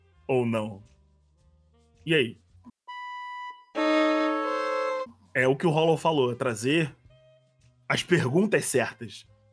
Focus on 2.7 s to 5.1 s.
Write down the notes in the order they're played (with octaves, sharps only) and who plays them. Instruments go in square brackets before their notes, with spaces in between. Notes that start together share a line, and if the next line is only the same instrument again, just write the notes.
[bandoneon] B5
[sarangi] D#4 [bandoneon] A4 C#5
[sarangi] C5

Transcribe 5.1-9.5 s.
É o que o Hollow falou, é trazer as perguntas certas.